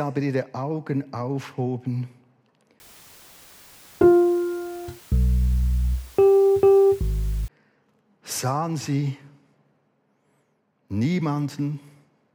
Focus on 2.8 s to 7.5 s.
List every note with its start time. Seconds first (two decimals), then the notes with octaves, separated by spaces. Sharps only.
4.01 F4
5.12 B1
6.18 G4
6.63 G4
7.01 G#1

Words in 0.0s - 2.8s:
aber ihre Augen aufhoben,